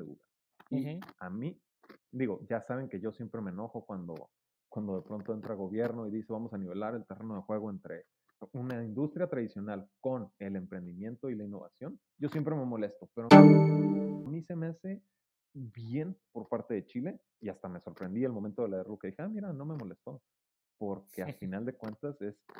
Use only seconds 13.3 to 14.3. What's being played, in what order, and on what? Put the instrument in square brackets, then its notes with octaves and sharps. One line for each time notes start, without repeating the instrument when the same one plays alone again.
[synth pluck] D#3 G3 D4 A4 C#7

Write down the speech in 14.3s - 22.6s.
mí se me hace bien por parte de Chile y hasta me sorprendí el momento de leerlo que dije, ah, mira, no me molestó, porque al final de cuentas es,